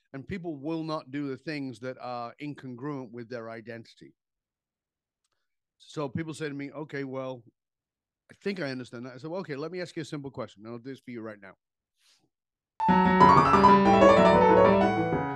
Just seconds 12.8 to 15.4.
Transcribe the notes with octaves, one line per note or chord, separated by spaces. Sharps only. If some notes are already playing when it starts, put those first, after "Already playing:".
Already playing: A5
F#3
F#3
C#3 B5
C#6
C#3 D6
E6
G3 D6
B5
G3
A2 G5
E5
A2 C#5
D5
F#3 E5
D5
F#3 B4
A4
A2 B4
C#5
G3 D5
E5
A2 F#5
E3
C#3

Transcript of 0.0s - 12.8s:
And people will not do the things that are incongruent with their identity. So people say to me, okay, well, I think I understand that. I said, well, okay, let me ask you a simple question. I'll do this for you right now.